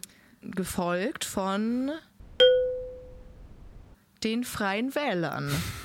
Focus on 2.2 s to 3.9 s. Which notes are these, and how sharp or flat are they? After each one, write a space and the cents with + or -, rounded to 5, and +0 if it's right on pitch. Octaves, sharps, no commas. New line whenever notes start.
B4 +40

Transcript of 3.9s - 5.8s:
den Freien Wählern.